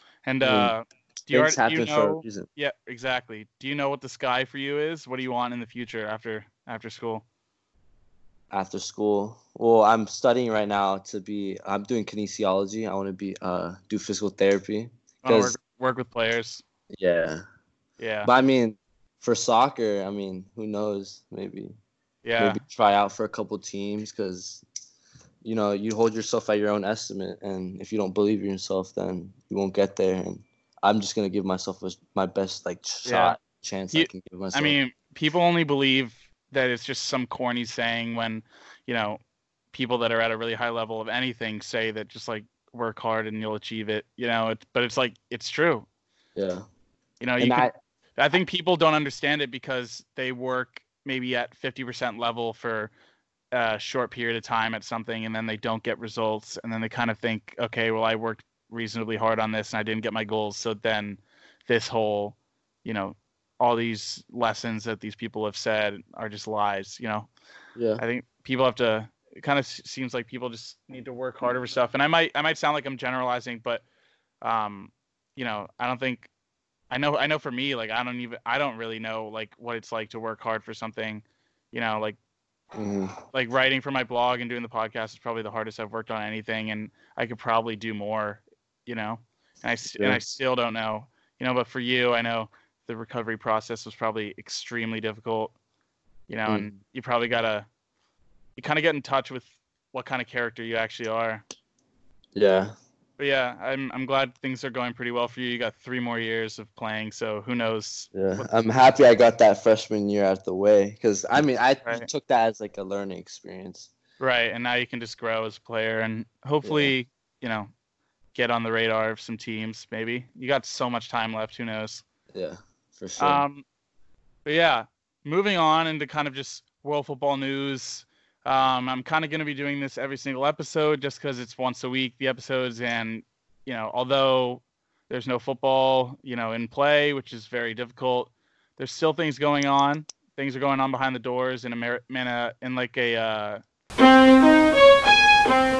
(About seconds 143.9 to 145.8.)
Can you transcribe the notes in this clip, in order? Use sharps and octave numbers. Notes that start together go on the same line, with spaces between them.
C4
D#4
C#5
G#5
C4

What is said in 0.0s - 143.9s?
And mean, uh, do you, already- do you happen for a know? Yeah, exactly. Do you know what the sky for you is? What do you want in the future after after school? After school. Well, I'm studying right now to be. I'm doing kinesiology. I want to be uh do physical therapy. Work, work with players. Yeah, Yeah, but I mean, for soccer, I mean, who knows? Maybe yeah, maybe try out for a couple teams because you know you hold yourself at your own estimate, and if you don't believe in yourself, then you won't get there. And I'm just gonna give myself a, my best like shot chance You- I can give myself. I mean, people only believe that it's just some corny saying when, you know, people that are at a really high level of anything say that just like work hard and you'll achieve it. You know, it, but it's like it's true. yeah, You know, you can, I I think people don't understand it because they work maybe at 50% level for a short period of time at something and then they don't get results and then they kind of think, okay, well I worked reasonably hard on this and I didn't get my goals, so then this whole, you know, all these lessons that these people have said are just lies, you know. yeah I think people have to it kind of seems like people just need to work harder for stuff. And I might I might sound like I'm generalizing, but um, you know, I don't think I know I know for me, like I don't even I don't really know like what it's like to work hard for something. You know, like mhm, like writing for my blog and doing the podcast is probably the hardest I've worked on anything and I could probably do more, you know. And I s and I still don't know. You know, but for you, I know the recovery process was probably extremely difficult. You know, Mm. and you probably got to you kind of get in touch with what kind of character you actually are. yeah. But yeah, I'm I'm glad things are going pretty well for you. You got 3 more years of playing, so who knows Yeah, I'm happy I got that freshman year out the way because I mean I Right. took that as like a learning experience. Right, and now you can just grow as a player and hopefully, you know, get on the radar of some teams. Maybe you got so much time left. Who knows? Yeah, for sure. Um, but yeah, moving on into kind of just world football news. Um, I'm kind of going to be doing this every single episode just because it's once a week the episodes, and you know, although there's no football, you know, in play, which is very difficult, there's still things going on. Things are going on behind the doors in a in, a, in like a uh,